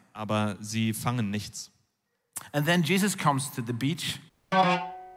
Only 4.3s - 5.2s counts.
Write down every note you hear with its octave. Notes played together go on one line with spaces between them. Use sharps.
F#3
F3